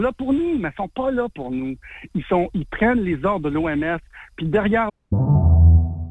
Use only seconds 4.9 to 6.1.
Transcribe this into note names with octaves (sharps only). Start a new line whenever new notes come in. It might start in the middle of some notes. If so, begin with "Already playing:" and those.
G2
C3
D3
F#2
E2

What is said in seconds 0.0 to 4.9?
là pour nous, mais sont pas là pour nous. Ils sont, ils prennent les ordres de l'OMS, puis derrière